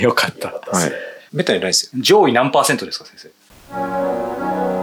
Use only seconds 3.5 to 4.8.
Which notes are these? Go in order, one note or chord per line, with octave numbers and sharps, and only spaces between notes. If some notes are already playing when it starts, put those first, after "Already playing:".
A#2 F#3 C#4
B3
A#3
B3
F#2 D#3 F#3 C#4
B3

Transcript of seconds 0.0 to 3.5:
よかった。はい。めったにないですよ。上位何パーセントですか、先生？